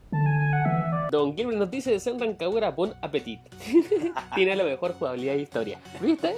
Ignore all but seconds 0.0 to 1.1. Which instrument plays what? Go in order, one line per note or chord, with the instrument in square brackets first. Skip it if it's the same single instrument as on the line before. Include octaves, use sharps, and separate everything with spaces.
[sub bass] D3 [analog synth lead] A5
[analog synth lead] G#5
G#5
F#5
[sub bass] E3 [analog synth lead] E5
[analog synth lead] D5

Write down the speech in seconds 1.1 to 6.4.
Don Gilbert nos dice Senran Kagura bon appetit. Tiene la mejor jugabilidad de historia. ¿Viste?